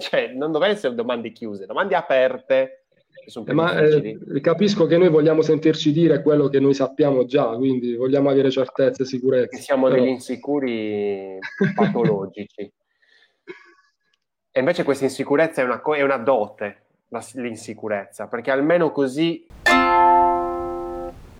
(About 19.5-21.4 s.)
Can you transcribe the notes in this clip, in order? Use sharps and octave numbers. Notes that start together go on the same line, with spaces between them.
C4 D4 F4 A5